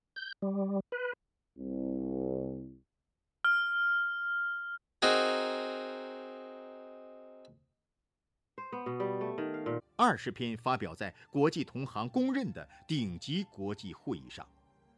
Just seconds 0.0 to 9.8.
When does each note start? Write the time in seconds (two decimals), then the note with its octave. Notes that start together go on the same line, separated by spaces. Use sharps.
0.16 G6
0.42 G3
0.92 B4
1.59 C2
3.45 F6
5.02 C4 D#4 F#4 G#4 A#4
8.58 C5
8.72 B3
8.86 B2
9.00 G3
9.21 A3
9.38 D#3
9.54 F5
9.66 A#2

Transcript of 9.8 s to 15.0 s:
二十篇发表在国际同行公认的顶级国际会议上。